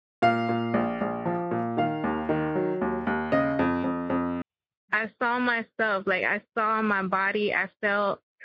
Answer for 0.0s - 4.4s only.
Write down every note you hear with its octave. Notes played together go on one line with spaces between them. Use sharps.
A#2 F5
A#2
A#1
A#1
F3
A#2
D#3 F5
D#2
D#3
F#3
D#2
D#2
C#3 D#5
F2
F2
F2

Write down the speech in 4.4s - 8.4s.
I saw myself, like I saw my body, I felt